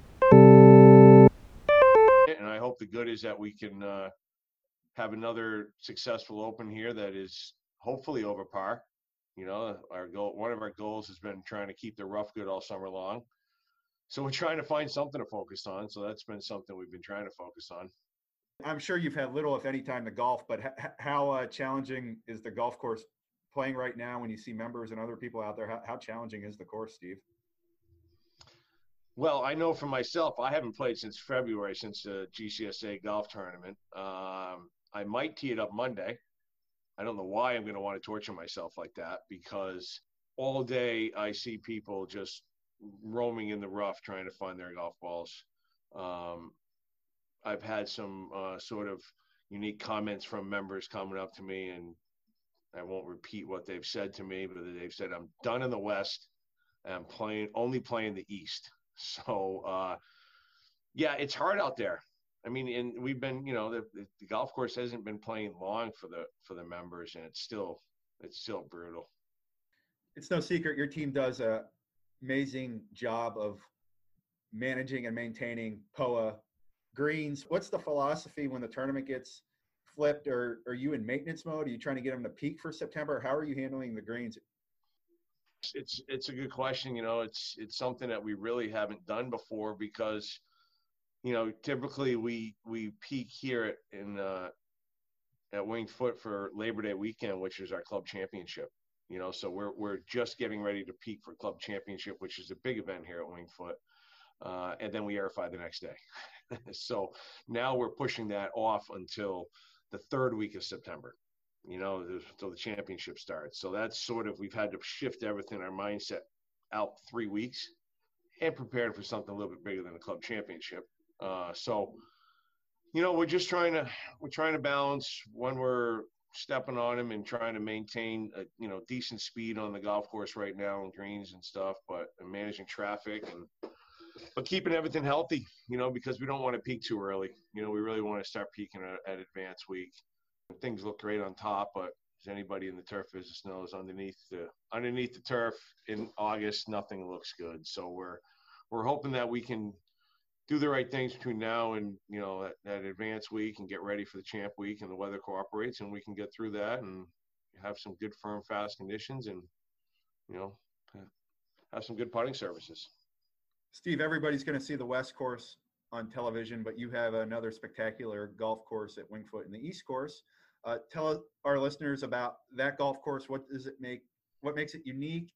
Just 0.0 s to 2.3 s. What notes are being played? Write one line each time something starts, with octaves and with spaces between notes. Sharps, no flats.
C5
C3 G3 A4
D5
C5
A4
C5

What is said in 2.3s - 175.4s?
it. And I hope the good is that we can uh, have another successful open here that is hopefully over par. You know, our goal, one of our goals has been trying to keep the rough good all summer long. So we're trying to find something to focus on. So that's been something we've been trying to focus on. I'm sure you've had little, if any, time to golf, but how uh, challenging is the golf course playing right now when you see members and other people out there? How, how challenging is the course, Steve? Well, I know for myself, I haven't played since February, since the GCSA golf tournament. Um, I might tee it up Monday. I don't know why I'm going to want to torture myself like that because all day I see people just roaming in the rough trying to find their golf balls. Um, I've had some uh, sort of unique comments from members coming up to me and I won't repeat what they've said to me, but they've said, I'm done in the West. and playing only playing the East. So uh, yeah, it's hard out there. I mean, and we've been, you know, the, the golf course hasn't been playing long for the for the members, and it's still it's still brutal. It's no secret your team does a amazing job of managing and maintaining POA greens. What's the philosophy when the tournament gets flipped, or are you in maintenance mode? Are you trying to get them to peak for September? How are you handling the greens? It's it's a good question. You know, it's it's something that we really haven't done before because, you know, typically we we peak here at, in uh, at Winged Foot for Labor Day weekend, which is our club championship. You know, so we're we're just getting ready to peak for club championship, which is a big event here at Winged Foot. Uh, and then we aerify the next day. so now we're pushing that off until the third week of September, you know, until the championship starts. So that's sort of, we've had to shift everything, our mindset out three weeks and prepared for something a little bit bigger than the club championship. Uh, so, you know, we're just trying to, we're trying to balance when we're stepping on him and trying to maintain a, you know, decent speed on the golf course right now and greens and stuff, but managing traffic and, but keeping everything healthy, you know, because we don't want to peak too early. You know, we really want to start peaking at, at advanced week. Things look great on top, but as anybody in the turf business knows, underneath the underneath the turf in August, nothing looks good. So we're we're hoping that we can do the right things between now and you know that, that advanced week and get ready for the champ week and the weather cooperates and we can get through that and have some good firm fast conditions and you know have some good putting services. Steve, everybody's going to see the West course on television, but you have another spectacular golf course at winged foot in the East course. Uh, tell our listeners about that golf course. What does it make? What makes it unique,